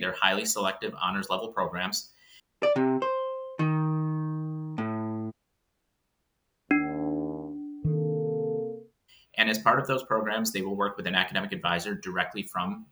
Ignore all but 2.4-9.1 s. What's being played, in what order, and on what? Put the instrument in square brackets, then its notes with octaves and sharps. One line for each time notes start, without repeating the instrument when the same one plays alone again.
[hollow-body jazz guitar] D5
C3
C5
D#3
A2
[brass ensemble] D#2 [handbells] D4
[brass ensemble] C3 A#3 A4 [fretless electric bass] D#3